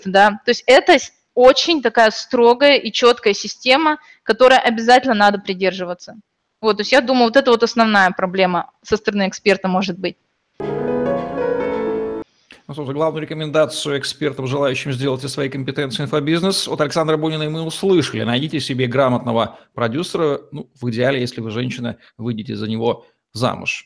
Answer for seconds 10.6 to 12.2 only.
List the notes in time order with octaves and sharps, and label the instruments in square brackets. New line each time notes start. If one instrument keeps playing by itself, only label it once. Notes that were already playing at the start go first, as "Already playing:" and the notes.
Already playing: [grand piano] D3 G#3 [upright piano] E4 F4 G4 G#4
[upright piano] A#4
[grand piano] B3
[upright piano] B4
[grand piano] F3 [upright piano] C#5
[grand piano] C#4
[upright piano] B4
A#4
[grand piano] A3 [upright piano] A4
[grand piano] E3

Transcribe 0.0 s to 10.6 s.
да, то есть это очень такая строгая и четкая система, которой обязательно надо придерживаться. Вот, то есть я думаю, вот это вот основная проблема со стороны эксперта может быть.